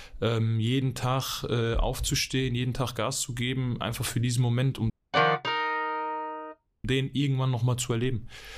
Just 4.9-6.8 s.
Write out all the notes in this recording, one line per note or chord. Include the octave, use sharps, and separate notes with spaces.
D#3 F3 D4 F#5
D#4 A#4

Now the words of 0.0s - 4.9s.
ähm, jeden Tag äh, aufzustehen, jeden Tag Gas zu geben, einfach für diesen Moment, um